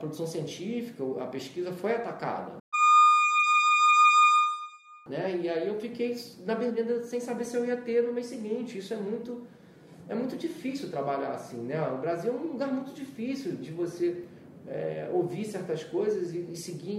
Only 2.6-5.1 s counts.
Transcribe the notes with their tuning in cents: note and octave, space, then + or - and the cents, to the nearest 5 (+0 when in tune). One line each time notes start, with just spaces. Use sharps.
D#6 -35